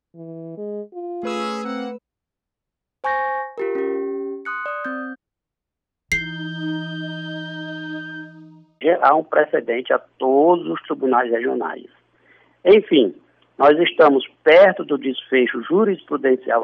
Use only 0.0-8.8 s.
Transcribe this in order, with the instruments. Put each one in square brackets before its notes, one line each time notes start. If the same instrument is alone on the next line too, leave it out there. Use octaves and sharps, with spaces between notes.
[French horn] E3
G#3
F4
[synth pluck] A3 B4 E6 [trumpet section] C#4 G#4
[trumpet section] A#3 F#5 [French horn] C4
[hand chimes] C5 G#5 C#6 G6 A#6
F4 G4 A#4
C#4 G4
C6 D#6 F#6 C#7
D5 D#6
C4 G6
[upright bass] E3 [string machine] D#4 [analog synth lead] G6 [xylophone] C7